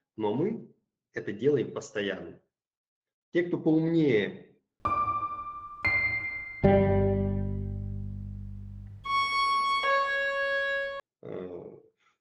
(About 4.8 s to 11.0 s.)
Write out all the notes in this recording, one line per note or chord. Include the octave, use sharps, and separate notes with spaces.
D6
C7
G1 G3
C#6
C#5